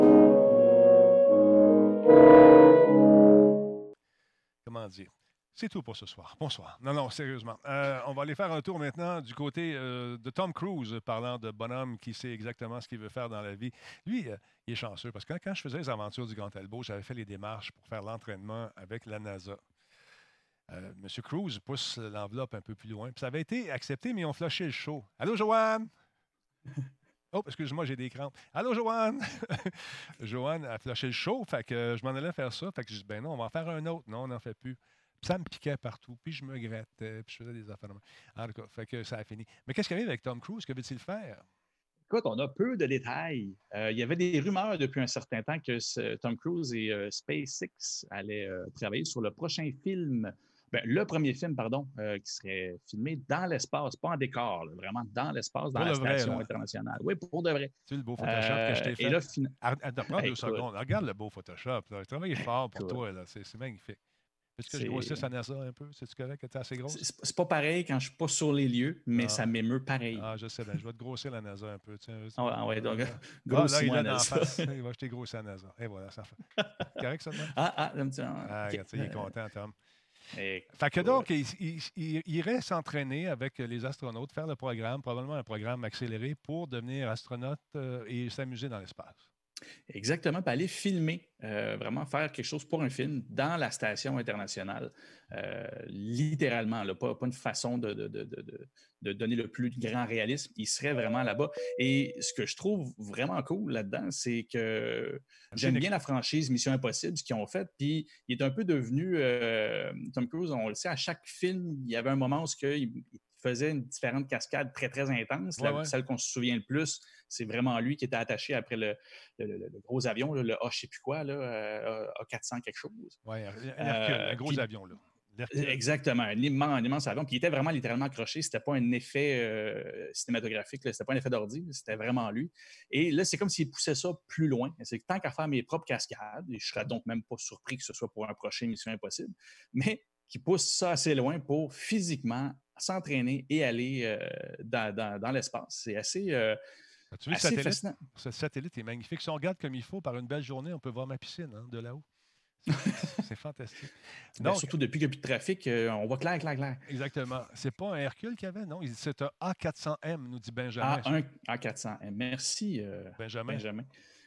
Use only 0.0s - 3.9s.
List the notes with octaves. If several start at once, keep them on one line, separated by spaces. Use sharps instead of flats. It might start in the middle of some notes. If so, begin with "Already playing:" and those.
Already playing: D#2 C#3 G#3 B3 D#4
C#5
A#2 F#3 B3
A#2 G#3 B3 D#4 C#5
A#4
C#3 E3 A#3 D#4 B4
C#3 G#3 D#4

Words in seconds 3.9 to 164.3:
comment dire? C'est tout pour ce soir. Bonsoir. Non, non, sérieusement. Euh, on va aller faire un tour maintenant du côté euh, de Tom Cruise, parlant de bonhomme qui sait exactement ce qu'il veut faire dans la vie. Lui, euh, il est chanceux parce que quand, je faisais les aventures du Grand j'avais fait les démarches pour faire l'entraînement avec la NASA. Monsieur Cruise pousse l'enveloppe un peu plus loin. Puis ça avait été accepté, mais ils ont flashé le show. Allô, Joanne? Oh, excuse-moi, j'ai des crampes. Allô, Joanne? Joanne a flashé le show, fait que je m'en allais faire ça. Fait que je dis, ben non, on va en faire un autre. Non, on n'en fait plus ça me piquait partout, puis je me grattais, puis je faisais des affaires. En tout cas, fait que ça a fini. Mais qu'est-ce qui arrive avec Tom Cruise? Que veut-il faire? Écoute, on a peu de détails. Euh, il y avait des rumeurs depuis un certain temps que Tom Cruise et euh, SpaceX allaient euh, travailler sur le prochain film, ben, le premier film, pardon, qui serait filmé dans l'espace, pas en décor, vraiment dans l'espace, dans la station internationale. Oui, pour de vrai. C'est le beau Photoshop que je t'ai fait. Et là, fin... deux secondes. Regarde le beau Photoshop. Là. Travaille fort pour toi. C'est magnifique. Est-ce que je grossisse à NASA un peu? C'est-tu correct que tu es assez grosse? C'est pas pareil quand je suis pas sur les lieux, mais ah. ça m'émeut pareil. Ah, je sais, ben, je vais te grossir la NASA un peu. Tiens, ah, ouais, donc, ah, là, il est en face. Il va jeter grossir la NASA. Et voilà, ça fait. correct, ça, Ah, ah, un petit... ah regarde, il est content, Tom. fait que donc, il, il, irait s'entraîner avec les astronautes, faire le programme, probablement un programme accéléré pour devenir astronaute euh, et s'amuser dans l'espace. Exactement, puis aller filmer, euh, vraiment faire quelque chose pour un film dans la station internationale, euh, littéralement, là, pas, une façon de, de, donner le plus grand réalisme, il serait vraiment là-bas. Et ce que je trouve vraiment cool là-dedans, c'est que j'aime bien la franchise Mission Impossible, ce qu'ils ont fait, puis il est un peu devenu, euh, Tom Cruise, on le sait, à chaque film, il y avait un moment où il, faisait une différente cascade très, très intense. Celle qu'on se souvient le plus, c'est vraiment lui qui était attaché après le, gros avion, le A, je ne sais plus quoi, là, A400 quelque chose. Oui, un gros avion. Là. Exactement, un immense, avion. Puis il était vraiment littéralement accroché. C'était pas un effet euh, cinématographique, c'était pas un effet d'ordi, c'était vraiment lui. Et là, c'est comme s'il poussait ça plus loin. C'est que tant qu'à faire mes propres cascades, et je serais donc même pas surpris que ce soit pour un prochain Mission Impossible, mais qui pousse ça assez loin pour physiquement s'entraîner et aller euh, dans, l'espace. C'est assez. Euh, tu vu, assez fascinant. Ce satellite est magnifique. Si on regarde comme il faut, par une belle journée, on peut voir ma piscine hein, de là-haut. c'est fantastique. Ben, surtout depuis qu'il n'y a plus de trafic, euh, on voit clair, clair, clair. Exactement. C'est pas un Hercule qu'il y avait, non? C'est un A400M, nous dit Benjamin. Ah, un A400M. Merci, euh, Benjamin.